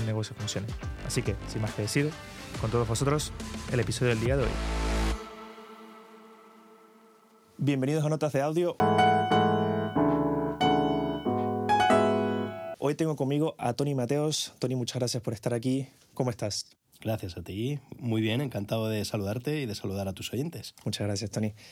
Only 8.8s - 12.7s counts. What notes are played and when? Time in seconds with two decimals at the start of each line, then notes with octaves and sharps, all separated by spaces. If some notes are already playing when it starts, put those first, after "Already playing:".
Already playing: G#2 E3 A3 F#5
8.98 F#5
9.31 G#2 E3 A3 F#5
9.95 D2 C#3 E3 A3 D4
10.60 D2 C#3 E3 A3 D4 F#5
11.25 G#2 G#3 B3 F#4
11.69 G#5
11.80 F#5
11.90 G#2 G#3 B3 F#4 E5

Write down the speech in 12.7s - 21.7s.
Hoy tengo conmigo a Tony Mateos. Tony, muchas gracias por estar aquí. ¿Cómo estás? Gracias a ti. Muy bien, encantado de saludarte y de saludar a tus oyentes. Muchas gracias, Tony.